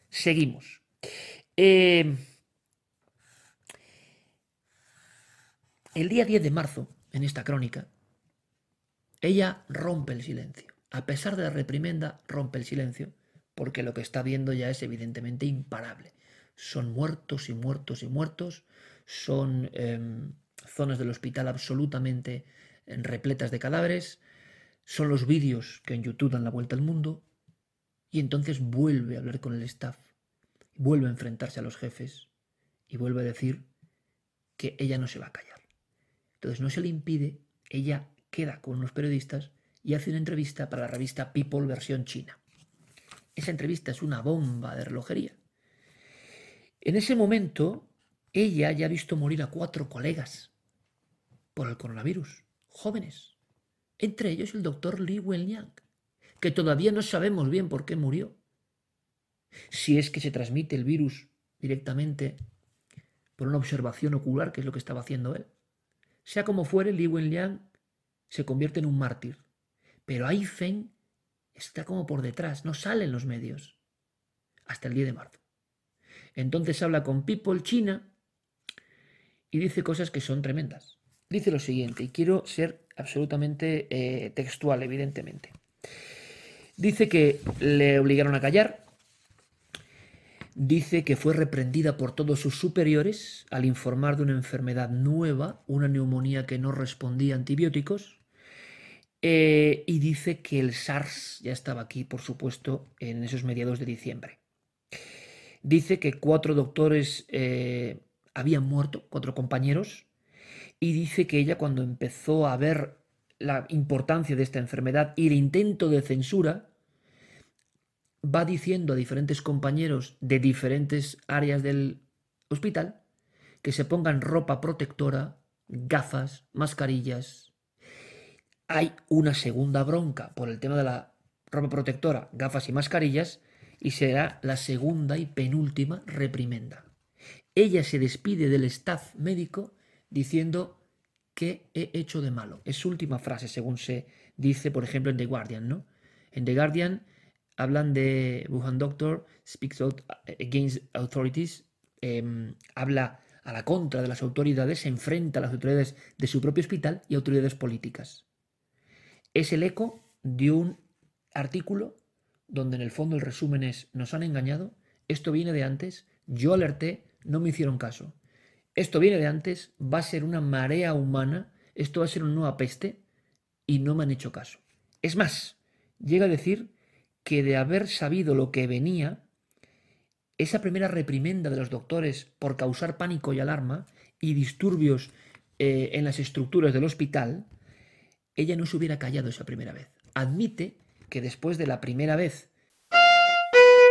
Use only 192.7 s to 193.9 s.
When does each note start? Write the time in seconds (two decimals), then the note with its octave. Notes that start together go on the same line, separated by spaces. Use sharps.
192.93 F5
193.53 B4